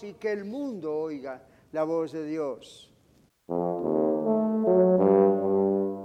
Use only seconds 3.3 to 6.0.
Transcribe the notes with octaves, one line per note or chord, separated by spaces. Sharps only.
F2
D#2
A3
F#3
G2
G2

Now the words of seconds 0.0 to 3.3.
y que el mundo oiga la voz de Dios.